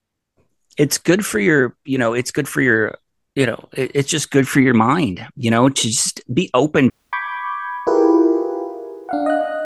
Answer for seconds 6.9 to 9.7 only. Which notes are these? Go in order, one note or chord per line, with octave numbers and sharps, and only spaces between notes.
B5 C#6 D6 G6 G#6
E4 F4 G4 G#4 A#4 B4
D4 F5 F#5
D#5 F#6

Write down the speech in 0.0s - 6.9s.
it's good for your you know it's good for your you know it, it's just good for your mind you know to just be open